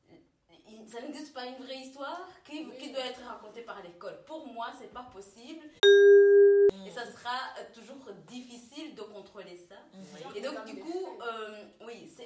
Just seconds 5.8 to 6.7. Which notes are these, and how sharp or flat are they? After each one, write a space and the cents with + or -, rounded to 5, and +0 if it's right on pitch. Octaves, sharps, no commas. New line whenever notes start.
G4 +45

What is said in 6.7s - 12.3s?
et ça sera euh, toujours difficile de contrôler ça. Et donc, du coup, euh, oui,